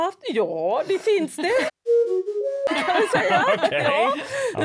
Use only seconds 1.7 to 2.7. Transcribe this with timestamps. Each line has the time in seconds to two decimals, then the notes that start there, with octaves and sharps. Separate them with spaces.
1.87 A#4
2.06 F#4
2.26 G#4
2.43 C#5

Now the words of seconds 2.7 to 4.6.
kan vi säga. Okej. ja.